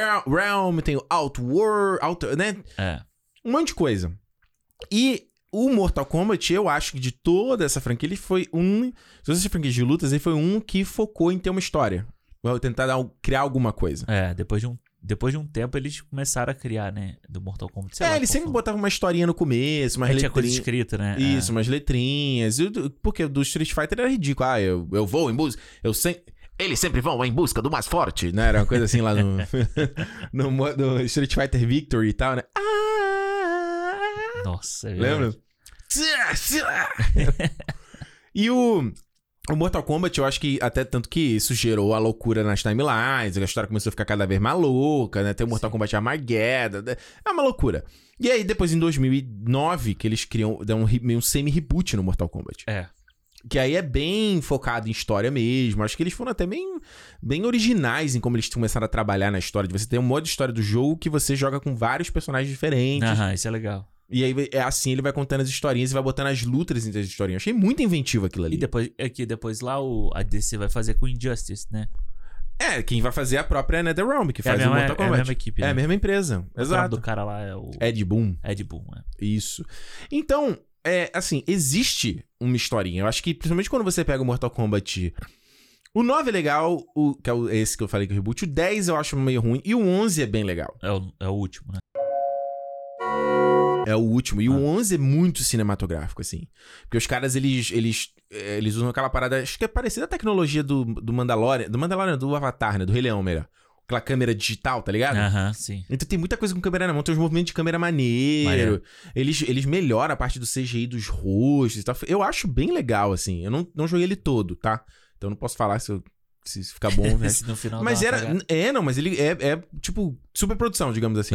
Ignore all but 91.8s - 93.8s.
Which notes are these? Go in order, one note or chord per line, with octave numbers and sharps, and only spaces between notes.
C#5 F5
D2 F#4 A#4 B5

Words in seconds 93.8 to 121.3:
É o último. E Ah. o 11 é muito cinematográfico, assim. Porque os caras, eles, eles, eh, eles usam aquela parada, acho que é parecida à tecnologia do, do Mandalorian, do Mandalorian, do Avatar, né? Do Rei Leão, melhor. Aquela câmera digital, tá ligado? Aham, sim. Então tem muita coisa com câmera na mão, tem uns movimentos de câmera maneiro. Maneiro. Eles, eles melhoram a parte do CGI dos rostos e tal. Eu acho bem legal, assim. Eu não, não joguei ele todo, tá? Então eu não posso falar se, eu- se isso fica bom, né? Se no final mas era. É, não, mas ele é, é tipo super produção, digamos assim.